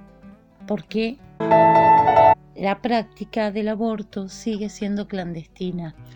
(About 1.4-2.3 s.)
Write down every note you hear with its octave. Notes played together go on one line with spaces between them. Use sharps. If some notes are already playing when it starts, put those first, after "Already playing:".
Already playing: E3 A3 E4
E5 A5
E5 A5
A5
F#5
E5 A5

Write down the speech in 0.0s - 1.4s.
Porque